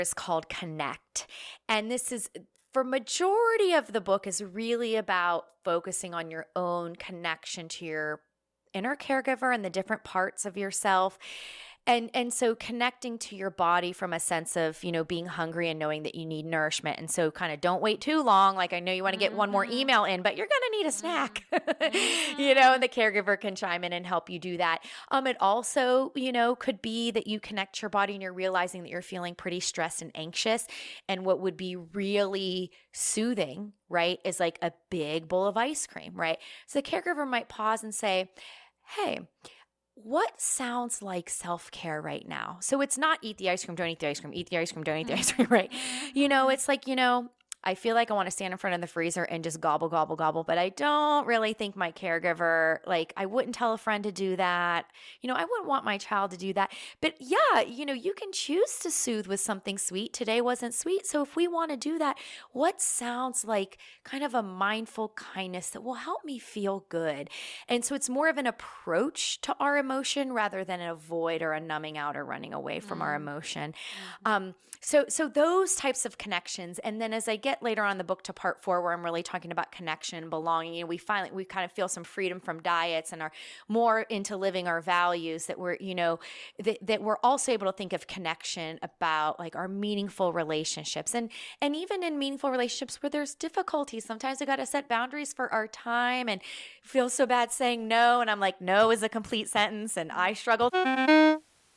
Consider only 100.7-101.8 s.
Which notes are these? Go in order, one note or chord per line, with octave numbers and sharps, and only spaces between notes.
F#4
C4
C4
D#4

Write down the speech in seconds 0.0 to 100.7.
is called connect. And this is for majority of the book is really about focusing on your own connection to your inner caregiver and the different parts of yourself and and so connecting to your body from a sense of you know being hungry and knowing that you need nourishment. And so kind of don't wait too long. Like i know you want to get one more email in but you're going to need a snack. You know and the caregiver can chime in and help you do that. Um it also you know could be that you connect your body and you're realizing that you're feeling pretty stressed and anxious. And what would be really soothing right is like a big bowl of ice cream right? So the caregiver might pause and say hey what sounds like self care right now? So it's not eat the ice cream, don't eat the ice cream, eat the ice cream, don't eat the ice cream, right? You know, mm-hmm. it's like, you know, I feel like I want to stand in front of the freezer and just gobble, gobble, gobble, but I don't really think my caregiver, like, I wouldn't tell a friend to do that. You know, I wouldn't want my child to do that. But yeah, you know, you can choose to soothe with something sweet. Today wasn't sweet. So if we want to do that, what sounds like kind of a mindful kindness that will help me feel good? And so it's more of an approach to our emotion rather than a void or a numbing out or running away from our emotion. Um, so, so those types of connections. And then as I get later on the book to part four, where I'm really talking about connection, belonging, and we finally, we kind of feel some freedom from diets and are more into living our values that we're, you know, that, that we're also able to think of connection about like our meaningful relationships and, and even in meaningful relationships where there's difficulties, sometimes we got to set boundaries for our time and feel so bad saying no. And I'm like, no is a complete sentence. And I struggle